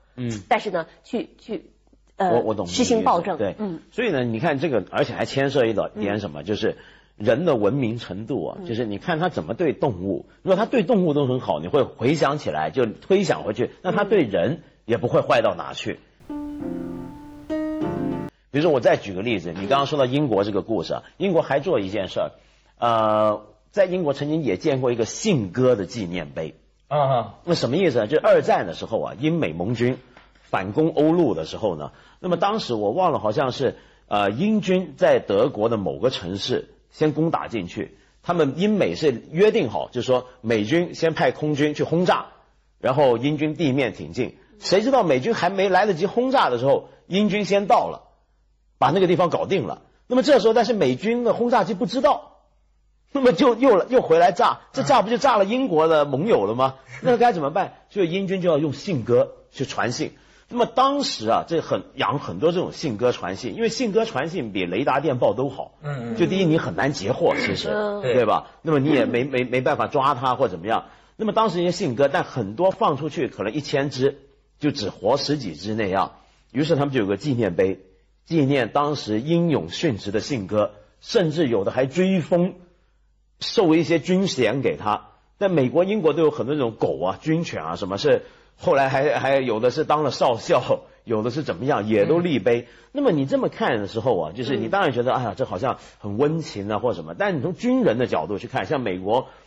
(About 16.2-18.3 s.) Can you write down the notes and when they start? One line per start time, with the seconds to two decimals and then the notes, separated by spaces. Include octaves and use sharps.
16.29 D4
16.60 C2 C3 F3
17.50 D#4
17.80 G2 D3 F3 G#3 D4
17.96 C4
18.12 D4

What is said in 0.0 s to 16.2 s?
嗯。但是呢，去去呃，我我懂你的实行意思暴政。对，嗯，所以呢，你看这个，而且还牵涉一点什么，就是人的文明程度嗯啊，就是你看他怎么对动物，如果他对动物都很好，你会回想起来，就推想回去，那他对人也不会坏到哪去。